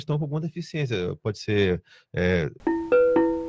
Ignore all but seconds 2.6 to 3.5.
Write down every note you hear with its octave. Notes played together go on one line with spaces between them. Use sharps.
E4
B4
E4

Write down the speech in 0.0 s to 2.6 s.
estão com alguma deficiência. Pode ser é,